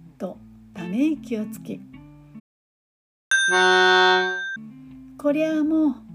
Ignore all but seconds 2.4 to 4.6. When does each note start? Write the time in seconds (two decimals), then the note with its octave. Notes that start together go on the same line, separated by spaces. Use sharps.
3.31 G6
3.51 F#3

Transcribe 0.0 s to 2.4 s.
とため息をつき